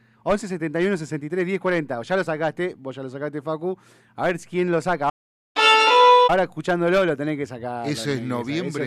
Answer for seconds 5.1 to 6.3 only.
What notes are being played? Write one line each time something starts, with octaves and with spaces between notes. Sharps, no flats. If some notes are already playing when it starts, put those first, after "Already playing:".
A4 F6
B4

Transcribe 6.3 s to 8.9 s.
Ahora escuchándolo lo tenés que sacar. Eso es noviembre.